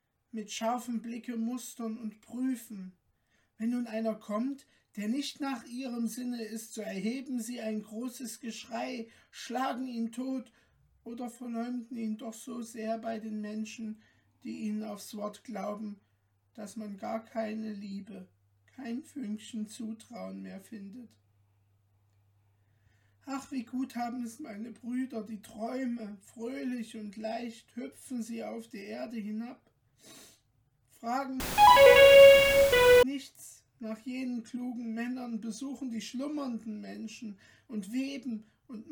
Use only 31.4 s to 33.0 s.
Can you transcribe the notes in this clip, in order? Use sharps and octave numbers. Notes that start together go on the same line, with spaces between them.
G#5
B5
C#5
B4
C#5
B4